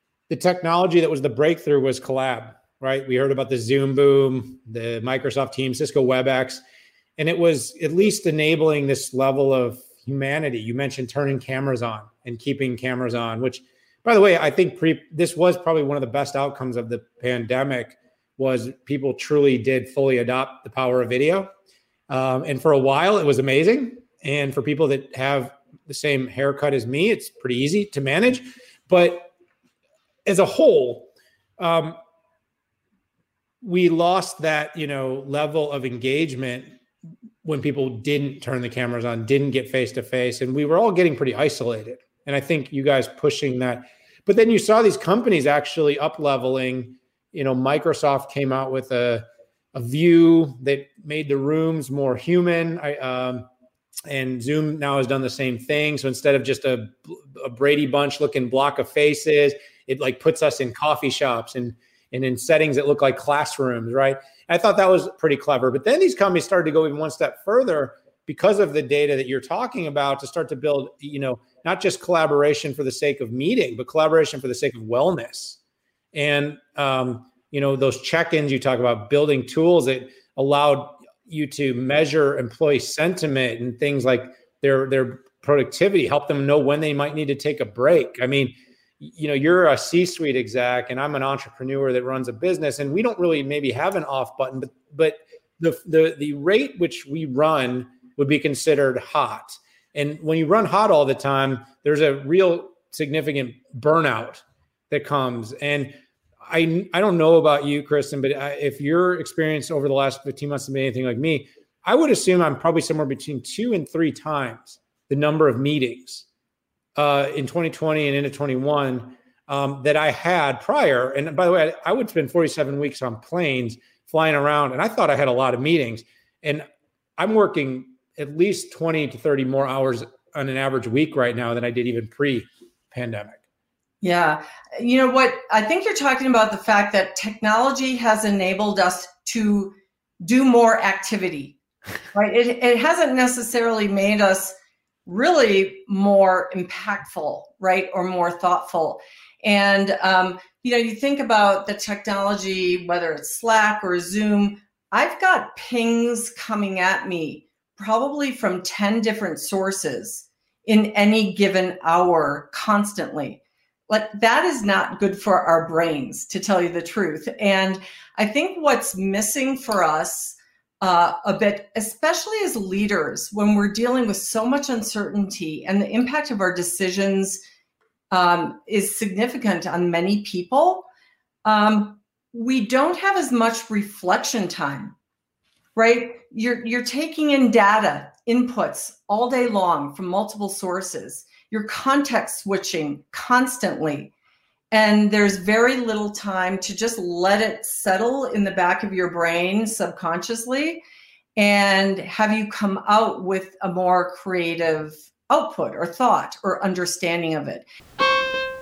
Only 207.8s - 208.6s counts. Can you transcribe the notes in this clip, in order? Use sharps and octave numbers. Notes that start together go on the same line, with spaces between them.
C5 C#6